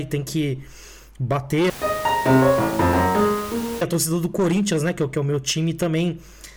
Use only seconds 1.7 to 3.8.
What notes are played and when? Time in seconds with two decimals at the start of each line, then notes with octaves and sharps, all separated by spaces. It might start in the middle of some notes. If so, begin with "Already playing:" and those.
1.82 D#5
2.05 A#5
2.26 C3
2.42 C#5
2.58 A1
2.79 F2
2.93 F#2
3.15 G#3
3.52 A#3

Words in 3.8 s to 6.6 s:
A torcida do Corinthians, né, que é, que é o meu time, também